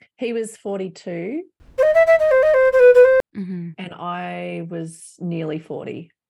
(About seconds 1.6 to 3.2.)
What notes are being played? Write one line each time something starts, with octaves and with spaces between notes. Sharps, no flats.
C5
D#5
E5
E5
D#5
C5
D#5
C5
C5
B4
B4
C5